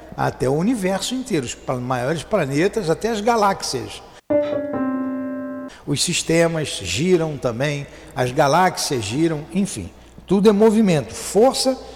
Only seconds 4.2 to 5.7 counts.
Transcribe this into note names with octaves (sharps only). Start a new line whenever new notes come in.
D4
C#4
C4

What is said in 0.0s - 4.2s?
até o universo inteiro, os maiores planetas, até as galáxias.